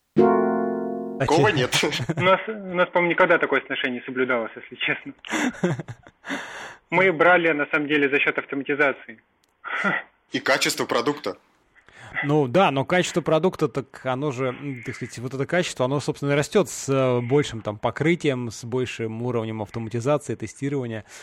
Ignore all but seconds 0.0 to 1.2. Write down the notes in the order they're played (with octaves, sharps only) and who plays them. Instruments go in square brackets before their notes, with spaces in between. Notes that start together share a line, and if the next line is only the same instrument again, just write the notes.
[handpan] A3 C4 F4 F#4 A#4